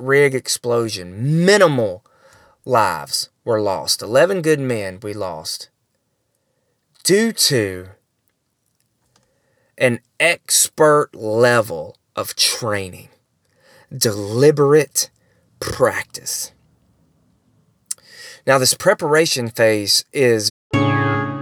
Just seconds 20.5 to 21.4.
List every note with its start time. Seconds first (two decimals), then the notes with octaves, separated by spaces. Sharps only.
20.74 A2 C#3 C#4 D4 G#4 C#5